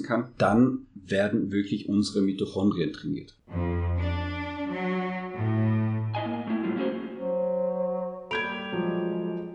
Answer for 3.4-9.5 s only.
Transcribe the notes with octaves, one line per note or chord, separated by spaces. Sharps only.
F2
D4
F#3
A2
E4 D#5 G#5
A#3
A3 E4
A2 G3 D#4 F4
A#3 C#4 F#4 G#4 C5
F#3 C5
G3 A#3 A4 B5 G6 G#6 D7 F7
F3 F#3 G#3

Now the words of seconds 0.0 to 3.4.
kann, dann werden wirklich unsere Mitochondrien trainiert.